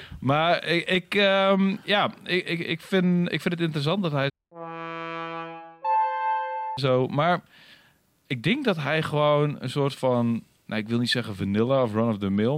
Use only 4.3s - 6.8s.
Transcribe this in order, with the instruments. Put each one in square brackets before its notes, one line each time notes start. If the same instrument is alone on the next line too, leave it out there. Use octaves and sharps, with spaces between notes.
[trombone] E3
[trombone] C5 [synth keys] A5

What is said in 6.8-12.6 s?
zo... Maar ik denk dat hij gewoon een soort van... Nou, ik wil niet zeggen vanilla of run of the mill...